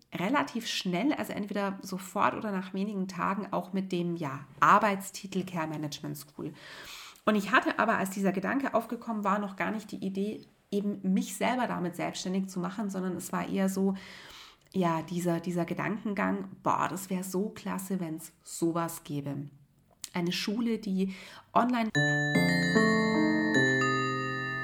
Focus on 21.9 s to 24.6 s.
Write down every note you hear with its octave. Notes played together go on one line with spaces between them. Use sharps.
D3 A6
F2 C7
A#6
A6
A3 A#6
D#4
C3 A6
D#6